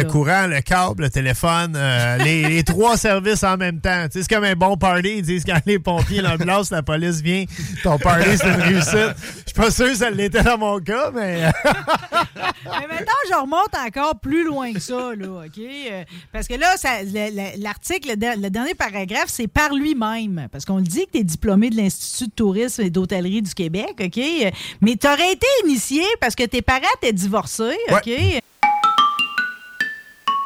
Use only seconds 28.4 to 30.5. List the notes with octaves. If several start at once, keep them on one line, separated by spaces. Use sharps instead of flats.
G#5
E6
D6
F7
F#6
A6
C#6